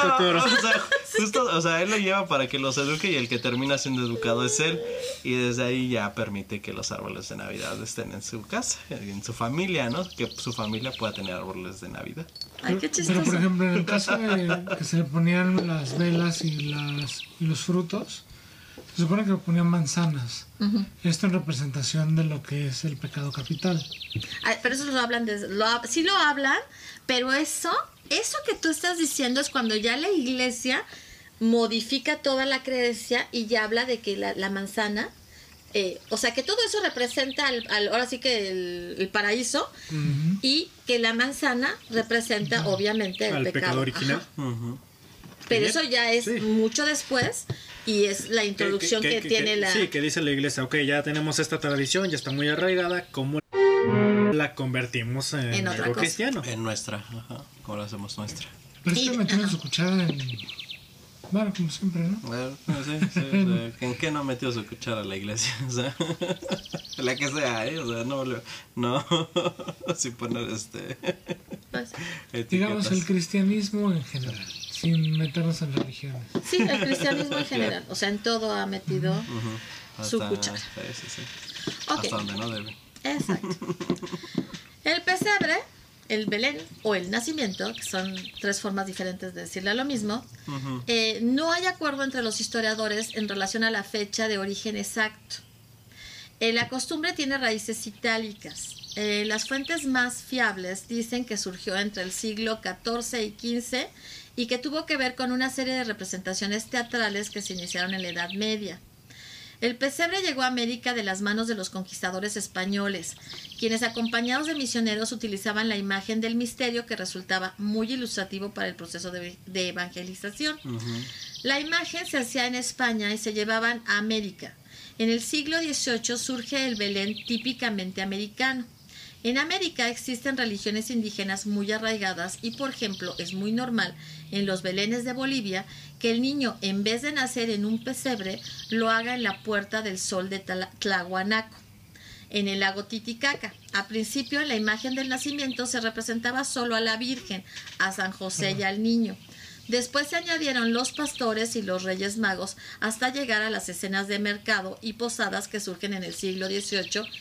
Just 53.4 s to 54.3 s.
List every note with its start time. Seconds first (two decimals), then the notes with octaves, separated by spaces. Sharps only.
53.53 G4 A#4
53.83 B2 G#3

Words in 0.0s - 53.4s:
en el "Oh". O sea, justo, o sea, él lo lleva para que los eduque y el que termina siendo educado es él. Y desde ahí ya permite que los árboles de Navidad estén en su casa, en su familia, ¿no? Que su familia pueda tener árboles de Navidad. Ay, qué Pero chistoso. por ejemplo, en el caso de que se le ponían las velas y, las, y los frutos, se supone que ponían manzanas. Esto en representación de lo que es el pecado capital. Ay, pero eso lo hablan, de, lo, sí lo hablan, pero eso, eso que tú estás diciendo es cuando ya la iglesia modifica toda la creencia y ya habla de que la, la manzana, eh, o sea, que todo eso representa, al, al- ahora sí que el, el paraíso, y que la manzana representa obviamente el Al pecado. pecado original. Pero eso ya es Sí. mucho después y es la introducción que, tiene la... Sí, que dice la iglesia, ok, ya tenemos esta tradición, ya está muy arraigada, ¿cómo